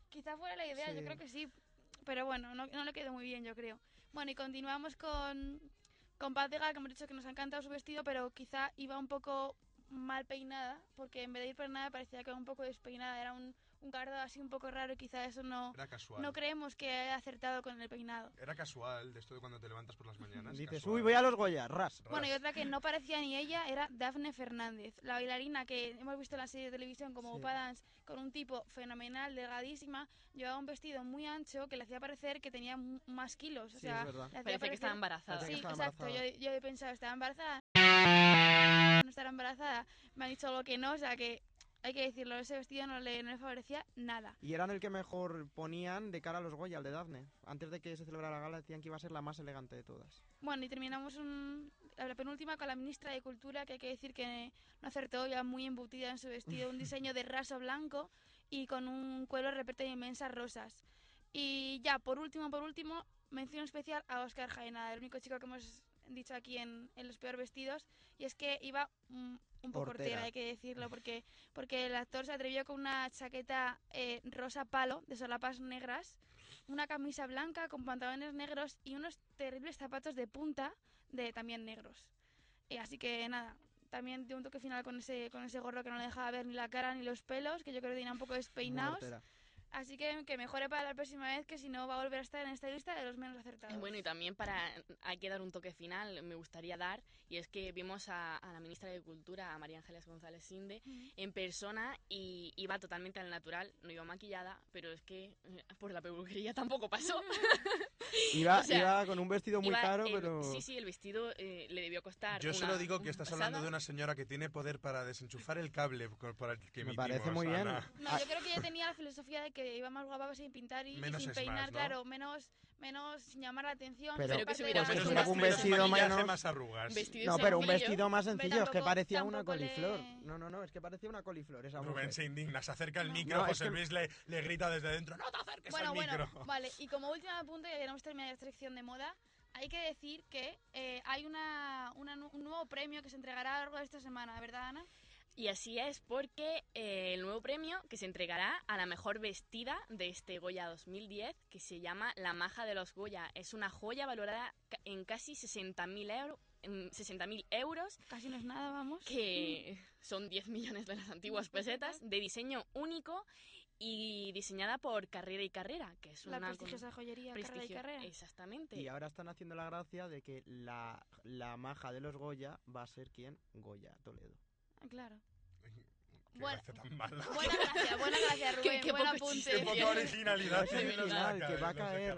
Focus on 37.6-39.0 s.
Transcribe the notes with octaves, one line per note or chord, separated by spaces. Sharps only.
F#3
F3
E3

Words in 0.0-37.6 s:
quizá fuera la idea, yo Sí. creo que sí. Pero bueno, no, no le quedó muy bien, yo creo. Bueno, y continuamos con, con Paz Vega, que hemos dicho que nos ha encantado su vestido, pero quizá iba un poco mal peinada, porque en vez de ir peinada parecía que iba un poco despeinada. Era un, un cardo así un poco raro y quizá eso no, Era casual. no creemos que haya acertado con el peinado. Era casual, de esto de cuando te levantas por las mañanas. Dices, casual. uy, voy a los Goya, ras. Bueno, y otra que no parecía ni ella era Dafne Fernández, la bailarina que hemos visto en la serie de televisión como Sí. Opa Dance, con un tipo fenomenal, delgadísima, llevaba un vestido muy ancho que le hacía parecer que tenía más kilos. O Sí, sea, es verdad. le hacía Parecía que parecer- estaba embarazada. Sí, que estaba exacto. Yo he pensado, ¿estaba embarazada?